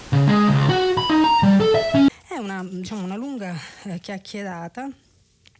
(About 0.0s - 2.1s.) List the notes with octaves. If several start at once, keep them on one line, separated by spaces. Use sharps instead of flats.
C#3
G#3
C#2
F#4
B5
D#4
A#5
G3
A4
E5
C#4